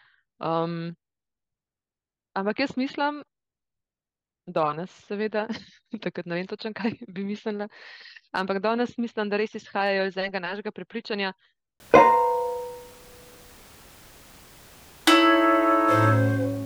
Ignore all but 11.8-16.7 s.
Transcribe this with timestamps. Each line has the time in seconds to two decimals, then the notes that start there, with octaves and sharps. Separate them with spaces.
11.94 B4 C5 F5 A#5
15.07 D#4 E4 A4 C#5
15.89 A2 F#3 C#4 C5